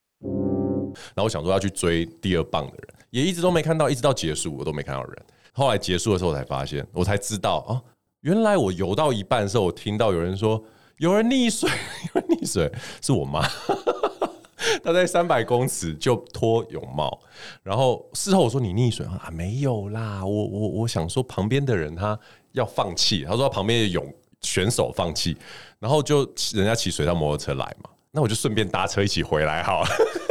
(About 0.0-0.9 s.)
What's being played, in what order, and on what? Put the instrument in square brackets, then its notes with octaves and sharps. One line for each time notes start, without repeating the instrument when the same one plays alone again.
[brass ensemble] C#2 G2 C3